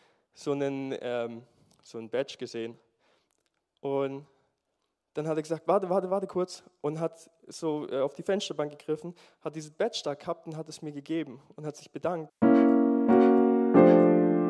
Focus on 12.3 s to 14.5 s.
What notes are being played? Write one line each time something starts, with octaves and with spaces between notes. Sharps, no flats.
A#3 C#4 E4
A#3 C#4 F#4
F3 A3 D4 G4 C5